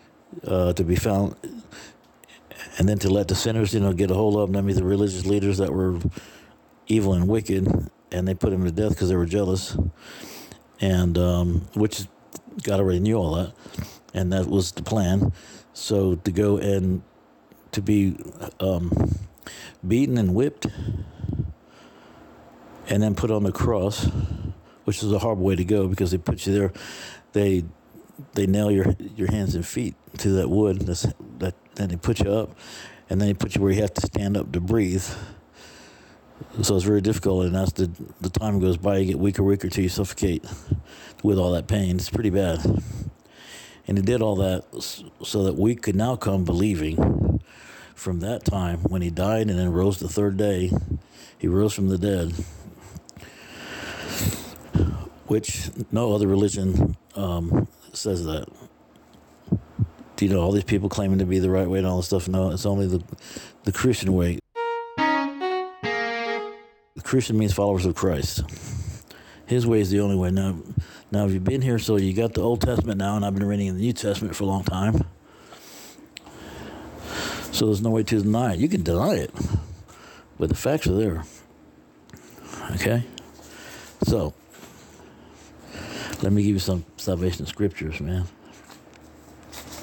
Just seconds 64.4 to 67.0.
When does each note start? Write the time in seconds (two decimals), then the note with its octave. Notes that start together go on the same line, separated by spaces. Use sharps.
64.56 A#4
64.98 C#4 D#4
65.41 F#4
65.84 A#3 G#4
66.26 G#4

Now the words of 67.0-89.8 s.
Christian means followers of Christ. His way is the only way. Now, now, if you've been here, so you got the Old Testament now, and I've been reading in the New Testament for a long time. So there's no way to deny it. You can deny it, but the facts are there. Okay? So, let me give you some salvation scriptures, man.